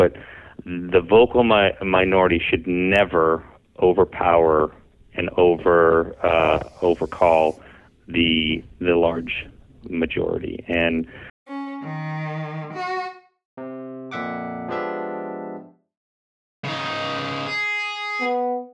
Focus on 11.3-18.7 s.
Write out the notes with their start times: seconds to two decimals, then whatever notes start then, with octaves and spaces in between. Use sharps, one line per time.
11.46 C#4
11.83 D#3
12.74 F#4
13.57 C3
14.11 F2 A#2 E5 F#5 D6
14.68 F3 G#3 B3 D4 G4 E5
16.65 C#3 D#4
17.47 G#4
18.20 B3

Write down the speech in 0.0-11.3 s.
But the vocal mi- minority should never overpower and over uh, overcall the the large majority. And